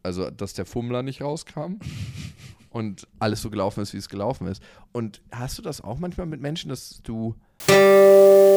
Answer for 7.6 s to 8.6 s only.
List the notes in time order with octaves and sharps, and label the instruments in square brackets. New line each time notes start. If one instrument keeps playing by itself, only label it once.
[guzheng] G3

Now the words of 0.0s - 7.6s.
Also, dass der Fummler nicht rauskam und alles so gelaufen ist, wie es gelaufen ist. Und hast du das auch manchmal mit Menschen, dass du